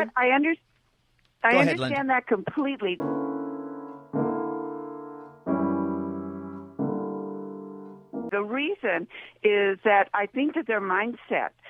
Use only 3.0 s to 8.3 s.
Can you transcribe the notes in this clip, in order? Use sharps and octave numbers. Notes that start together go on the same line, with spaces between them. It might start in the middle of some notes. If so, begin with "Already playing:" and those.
Already playing: D3 A#3 C#4 E4 B4
D3 A#3 E4
F#2 E3 G3 C#4 E4
D3 G3 A#3 E4
E3 A#3